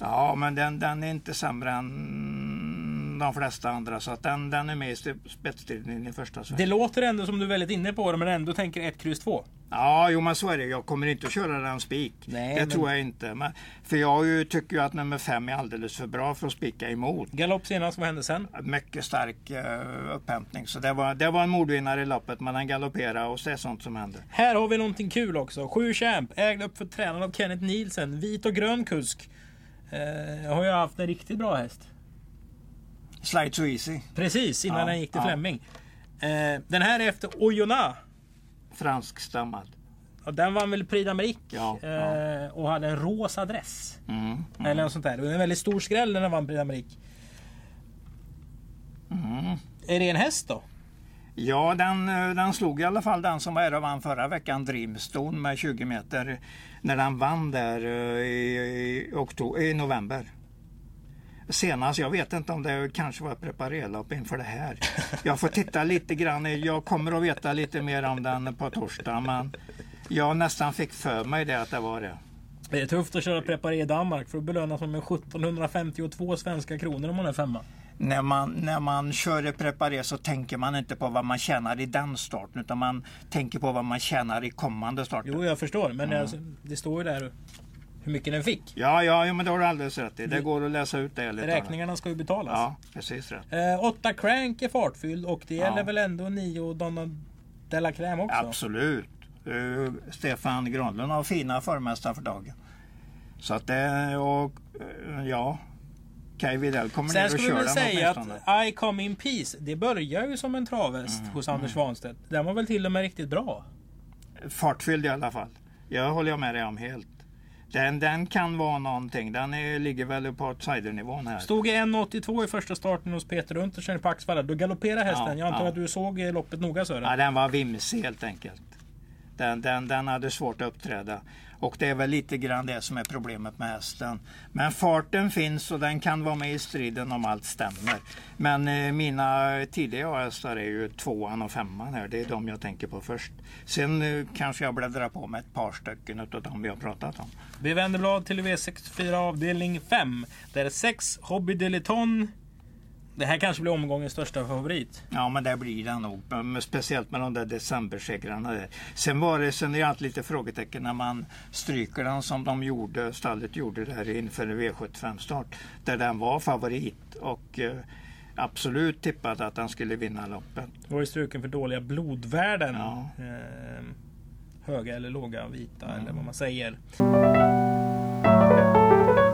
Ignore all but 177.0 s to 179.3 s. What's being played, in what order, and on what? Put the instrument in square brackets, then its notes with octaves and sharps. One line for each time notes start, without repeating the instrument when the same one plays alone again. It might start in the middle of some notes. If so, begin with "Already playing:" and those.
Already playing: [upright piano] B2 G3
D5
E5
E5
F#5
A2 F#3 E5
D5
B4
C#5
A4
G4
A4
B4
C#5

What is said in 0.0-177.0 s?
Ja, men den, den är inte sämre än de flesta andra så att den, den är med i spe- spetsstriden i första sväng. Det låter ändå som du är väldigt inne på det, men ändå tänker 1, kryss 2. Ja, jo men så är det. Jag kommer inte att köra den spik. Nej, det men- tror jag inte. Men, för jag ju, tycker ju att nummer fem är alldeles för bra för att spika emot. Galopp senast, vad hände sen? Mycket stark uh, upphämtning. Så det var, det var en mordvinnare i loppet men han galopperade och det är sånt som händer. Här har vi någonting kul också. Sju Champ, ägd upp för tränaren av Kenneth Nielsen. Vit och grön kusk. Eh, har ju haft en riktigt bra häst. Slide so easy. Precis innan Ja, den gick till ja. Flemming. Eh, den här är efter Oyonnax. Franskstammad. Och den vann väl Prix d'Amérique. Ja, eh, Och hade en rosa dress. Mm, mm, Eller något sånt där. Det var en väldigt stor skräll när den vann Prix d'Amérique. mm. Är det en häst då? Ja, den, eh, den slog i alla fall den som var här och vann förra veckan, Dreamstone med 20 meter. När den vann där eh, i, i, oktober, i november. Senast, jag vet inte om det kanske var preparerlopp inför det här. Jag får titta lite grann, jag kommer att veta lite mer om den på torsdag men jag nästan fick för mig det att det var det. Det är tufft att köra preparé i Danmark för att belönas med 1752 svenska kronor om man är femma. När man, när man kör ett preparé så tänker man inte på vad man tjänar i den starten utan man tänker på vad man tjänar i kommande starter. Jo, jag förstår. Men alltså, det står ju där hur mycket den fick. Ja, ja, ja, men det har du alldeles rätt i. Det går att läsa ut det. Lite Räkningarna ska ju betalas. Ja, precis rätt. Eh, åtta Crank är fartfylld och det Ja. gäller väl ändå nio Donna Della Crème också. Absolut. Uh, Stefan Granlund har fina förmästare för dagen. Så att det, och uh, ja. Kaj Widell kommer Sen ner och ska vi kör väl den säga att I Come In Peace, det börjar ju som en travhäst Mm, hos Anders Svanstedt. Den var väl till och med riktigt bra. Fartfylld i alla fall. Jag håller jag med dig om helt. Den, den kan vara någonting. Den är, ligger väl på outsidernivån här. Stod i 1.82 i första starten hos Peter Untersen på Axvalla. Då galopperade hästen. Ja, Jag antar ja. att du såg loppet noga Sören? Ja, den var vimsig helt enkelt. Den, den, den hade svårt att uppträda. Och det är väl lite grann det som är problemet med hästen. Men farten finns och den kan vara med i striden om allt stämmer. Men eh, mina tidiga hästar är ju tvåan och femman här. Det är de jag tänker på först. Sen eh, kanske jag bläddrar på med ett par stycken av de vi har pratat om. Vi vänder blad till V64 avdelning 5. Där är 6 Hobby Deliton det här kanske blir omgångens största favorit. Ja men det blir det nog. Men Speciellt med de där decembersegrarna. Sen var det, sen är det alltid lite frågetecken när man stryker den som de gjorde, stallet gjorde där inför V75 start. Där den var favorit och eh, absolut tippad att den skulle vinna loppet. Det var ju struken för dåliga blodvärden. Ja. Eh, höga eller låga, vita eller vad man säger.